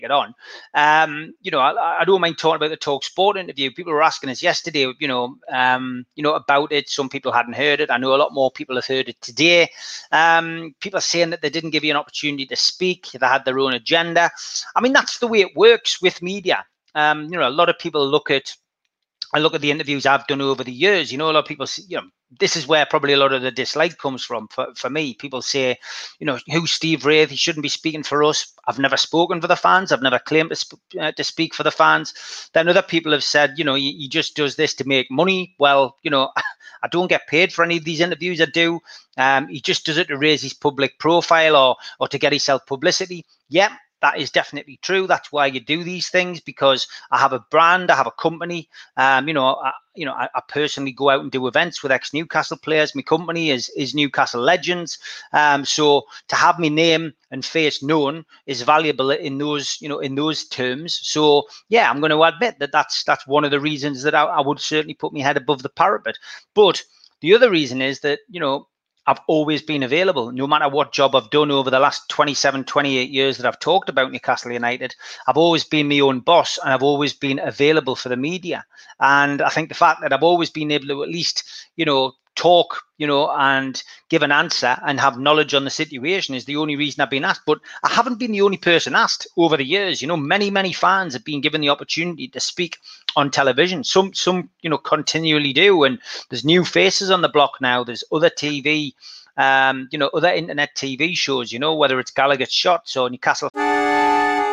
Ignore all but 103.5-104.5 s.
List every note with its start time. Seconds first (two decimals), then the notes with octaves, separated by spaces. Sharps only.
103.56 D4 G#4 D5 F#5 A5
104.37 G#4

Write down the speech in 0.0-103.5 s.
it on. Um, you know, I, I, don't mind talking about the Talk Sport interview. People were asking us yesterday, you know, um, you know about it. Some people hadn't heard it. I know a lot more people have heard it today. Um, people are saying that they didn't give you an opportunity to speak. They had their own agenda. I mean, that's the way it works with media. Um, you know, a lot of people look at I look at the interviews I've done over the years. You know, a lot of people, you know, this is where probably a lot of the dislike comes from for, for me. People say, you know, who's Steve Wraith? He shouldn't be speaking for us. I've never spoken for the fans. I've never claimed to, sp- uh, to speak for the fans. Then other people have said, you know, he, he just does this to make money. Well, you know, I don't get paid for any of these interviews I do. Um, he just does it to raise his public profile or or to get himself publicity. Yeah, that is definitely true. That's why you do these things because I have a brand, I have a company. Um, you know, I, you know, I, I, personally go out and do events with ex Newcastle players. My company is is Newcastle Legends. Um, so to have my name and face known is valuable in those, you know, in those terms. So yeah, I'm going to admit that that's that's one of the reasons that I, I would certainly put my head above the parapet. But The other reason is that, you know, I've always been available, no matter what job I've done over the last 27, 28 years that I've talked about Newcastle United. I've always been my own boss and I've always been available for the media. And I think the fact that I've always been able to at least, you know, talk, you know, and give an answer and have knowledge on the situation is the only reason I've been asked. But I haven't been the only person asked over the years. You know, many, many fans have been given the opportunity to speak on television. Some, some, you know, continually do. And there's new faces on the block now. There's other TV. Um, you know, other internet TV shows, you know, whether it's Gallagher Shots or Newcastle